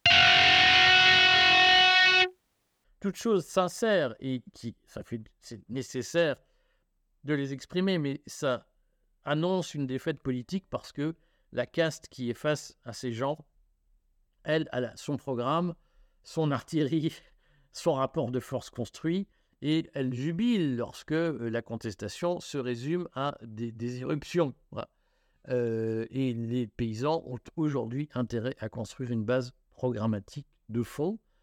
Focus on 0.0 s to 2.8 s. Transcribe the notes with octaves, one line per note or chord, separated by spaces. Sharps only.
F#4 F5